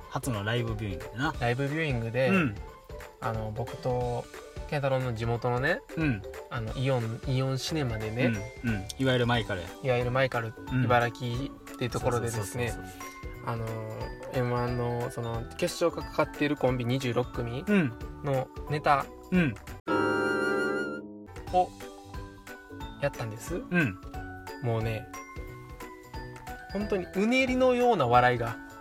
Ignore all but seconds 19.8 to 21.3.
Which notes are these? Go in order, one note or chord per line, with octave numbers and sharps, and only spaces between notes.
D2 G#2 E4 G4 F6